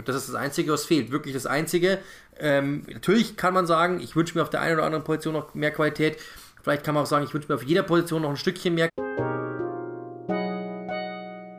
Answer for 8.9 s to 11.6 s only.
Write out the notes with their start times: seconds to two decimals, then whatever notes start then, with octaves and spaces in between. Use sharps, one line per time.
8.98 C4 G#4 C5
9.17 B2 D#4 G4 A#4 C#5
9.59 F4
10.29 F#3 E4 G#4 D#5 F#5
10.89 D#5 F#5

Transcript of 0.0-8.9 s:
Und das ist das Einzige, was fehlt. Wirklich das Einzige. Ähm, natürlich kann man sagen, ich wünsche mir auf der einen oder anderen Position noch mehr Qualität. Vielleicht kann man auch sagen, ich wünsche mir auf jeder Position noch ein Stückchen mehr